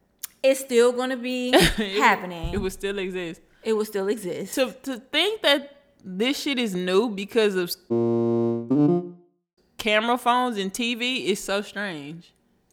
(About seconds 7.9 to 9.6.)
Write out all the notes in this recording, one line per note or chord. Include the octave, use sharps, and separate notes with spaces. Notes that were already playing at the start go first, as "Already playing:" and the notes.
Already playing: A#2
C3
D3
F3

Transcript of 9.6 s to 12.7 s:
camera phones and TV is so strange.